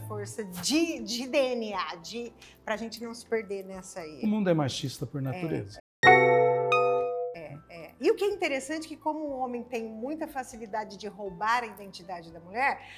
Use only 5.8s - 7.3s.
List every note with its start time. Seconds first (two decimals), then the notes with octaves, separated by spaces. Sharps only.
6.03 C3 F#4 A4 B4 F5 A#6 C#7
6.72 D#6